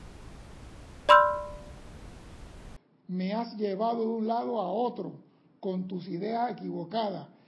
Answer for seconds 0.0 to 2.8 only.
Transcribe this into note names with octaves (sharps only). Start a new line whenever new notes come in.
D5 B5 C6 E6 F6 G6